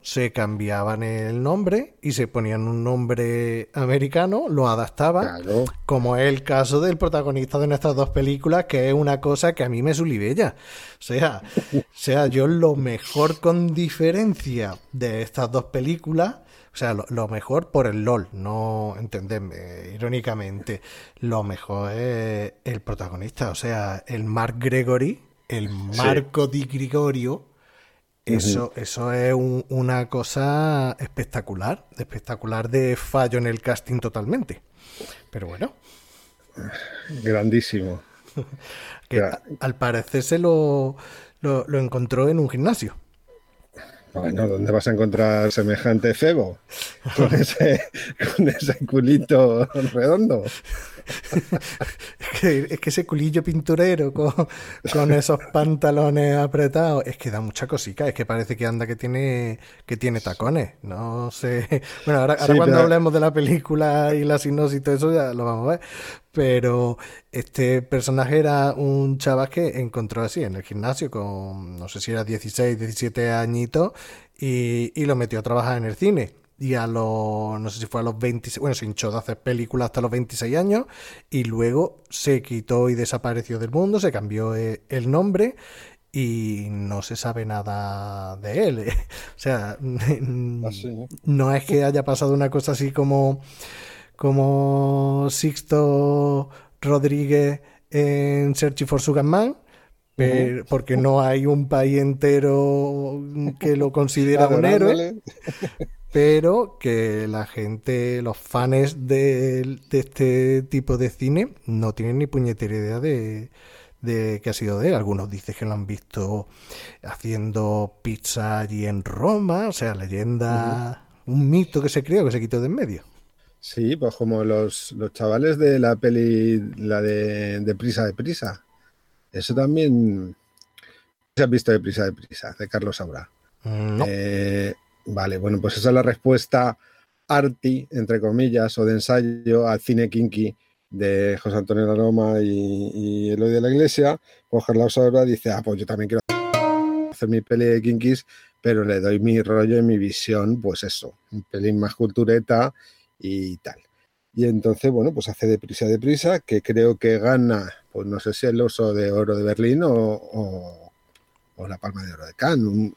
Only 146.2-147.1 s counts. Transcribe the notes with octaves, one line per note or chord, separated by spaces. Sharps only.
F4
D#4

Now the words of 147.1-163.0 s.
hacer mi peli de kinkis, pero le doy mi rollo y mi visión, pues eso, un pelín más cultureta y tal. Y entonces, bueno, pues hace deprisa, deprisa, que creo que gana, pues no sé si el oso de oro de Berlín o, o- la palma de oro de Cannes,